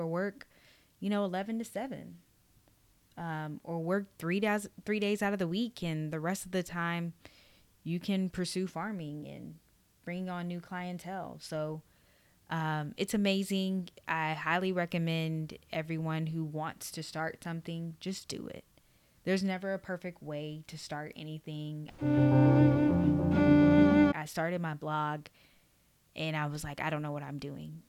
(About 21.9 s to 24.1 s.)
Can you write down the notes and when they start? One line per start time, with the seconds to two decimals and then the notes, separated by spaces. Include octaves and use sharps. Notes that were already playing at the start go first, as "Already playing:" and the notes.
22.02 C3 D4
22.17 C3
22.31 C3
22.45 C2
22.59 C3
22.75 C3
22.89 F2
23.03 D3
23.19 F2
23.33 G3 D4
23.47 D3
23.62 F2
23.77 G3
23.91 G3